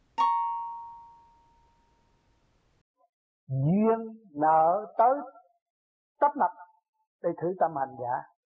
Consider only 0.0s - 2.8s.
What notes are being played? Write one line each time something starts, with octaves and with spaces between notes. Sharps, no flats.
A#5 C#6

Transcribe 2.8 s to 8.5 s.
Duyên nợ tới tấp nập để thử tâm hành giả.